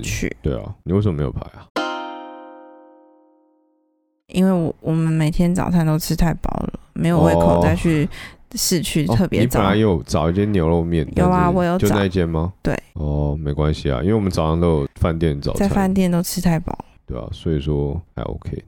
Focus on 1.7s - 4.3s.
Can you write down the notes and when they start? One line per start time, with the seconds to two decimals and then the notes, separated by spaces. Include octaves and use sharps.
1.76 C4 D#4 F4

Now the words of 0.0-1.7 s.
去，对啊，你为什么没有排啊？